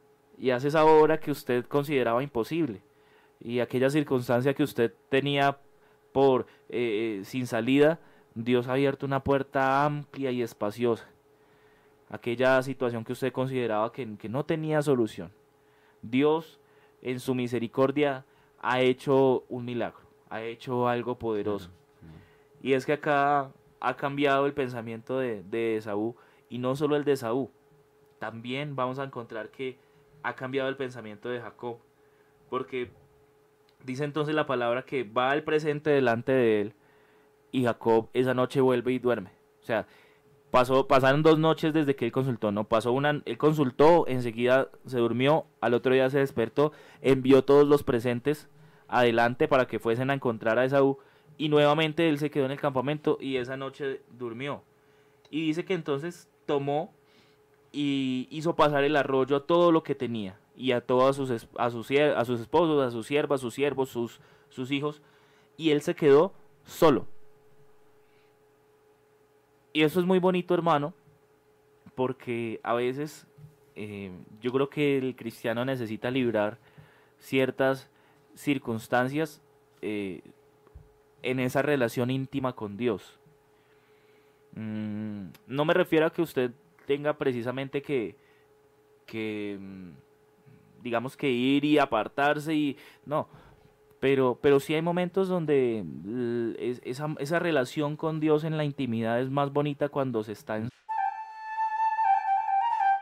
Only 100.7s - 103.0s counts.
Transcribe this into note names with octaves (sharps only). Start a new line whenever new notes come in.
A5
G5
A5
G5
A5
G5
A5
G5
A#5
A5
G5